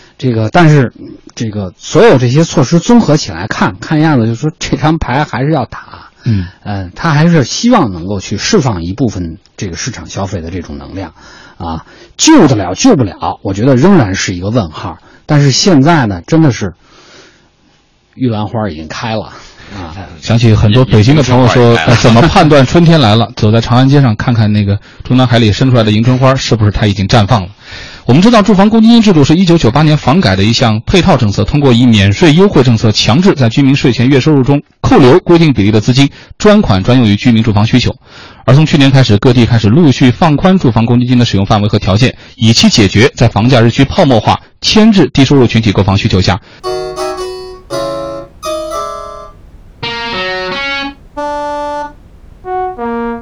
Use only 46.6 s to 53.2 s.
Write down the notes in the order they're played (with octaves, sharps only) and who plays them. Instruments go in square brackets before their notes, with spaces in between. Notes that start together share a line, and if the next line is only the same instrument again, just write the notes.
[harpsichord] D#3 F#4
D#4 F#4 G4 E5 G#5
F#4 B4
C#3 E3 F4 E5
E4 D#5 D6 D#6
G#3 D5 E5
[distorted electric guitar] A#3
F#3
C#4
[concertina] D4
[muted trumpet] F#4
A#3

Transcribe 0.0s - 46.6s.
这个但是这个所有这些措施综合起来看，看样子就是说这张牌还是要打，嗯嗯，他还是希望能够去释放一部分这个市场消费的这种能量。啊，救得了救不了，我觉得仍然是一个问号。但是现在呢，真的是玉兰花已经开了啊！想起很多北京的朋友说， 怎么判断春天来了？走在长安街上，看看那个中南海里伸出来的迎春花，是不是它已经绽放了？我们知道，住房公积金制度是一九九八年房改的一项配套政策，通过以免税优惠政策强制在居民税前月收入中扣留规定比例的资金，专款专用于居民住房需求。而从去年开始，各地开始陆续放宽住房公积金的使用范围和条件，以期解决在房价日趋泡沫化、牵制低收入群体购房需求下，